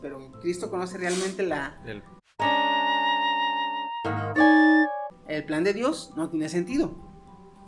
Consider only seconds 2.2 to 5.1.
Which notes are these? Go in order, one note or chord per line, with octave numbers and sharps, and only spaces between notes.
G#3 C#4 D4 A#5
G#2 D#3 A#3
D#4 C#5 D5 G#5 A6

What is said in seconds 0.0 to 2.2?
Pero Cristo conoce realmente la, El-